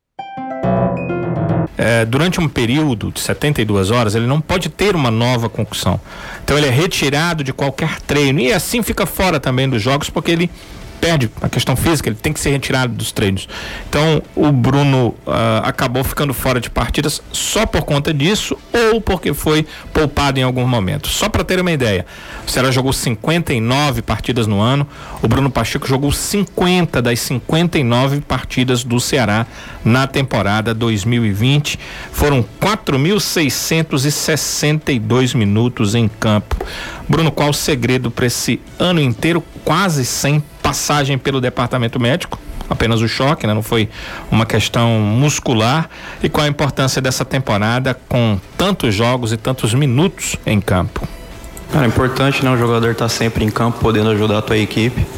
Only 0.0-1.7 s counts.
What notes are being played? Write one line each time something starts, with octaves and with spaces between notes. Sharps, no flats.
G5
C4
E5
B1
F1
D#7
F4
E1
G#1
E1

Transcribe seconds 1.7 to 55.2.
eh, durante um período de 72 horas, ele não pode ter uma nova concussão. Então, ele é retirado de qualquer treino. E assim fica fora também dos jogos, porque ele perde a questão física, ele tem que ser retirado dos treinos. Então, o Bruno ah, acabou ficando fora de partidas só por conta disso ou porque foi poupado em algum momento. Só para ter uma ideia, o Ceará jogou 59 partidas no ano, o Bruno Pacheco jogou 50 das 59 partidas do Ceará na temporada 2020. Foram 4.662 minutos em campo. Bruno, qual o segredo para esse ano inteiro, quase sem passagem pelo departamento médico? Apenas o choque, né? não foi uma questão muscular. E qual a importância dessa temporada com tantos jogos e tantos minutos em campo? Cara, é importante, né? O jogador estar sempre em campo, podendo ajudar a tua equipe.